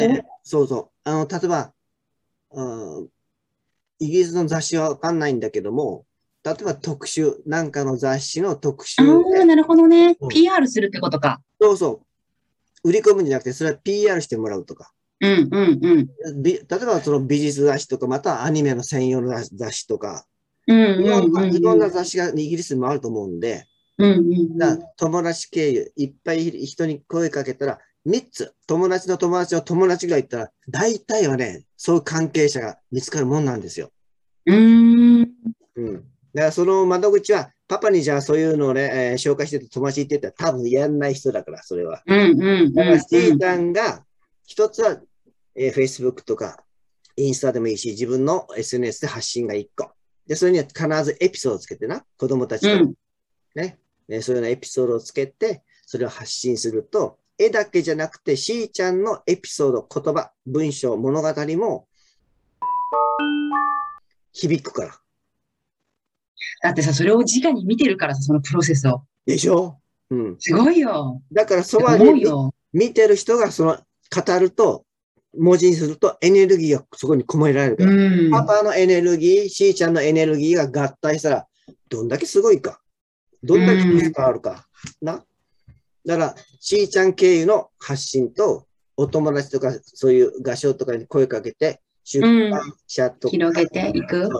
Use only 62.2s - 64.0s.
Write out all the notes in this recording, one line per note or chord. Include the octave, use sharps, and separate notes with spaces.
B5
A#4 D5 A5 C#6 D#6
D4 F#6 E7 G7
G#5 C#6 D6 A6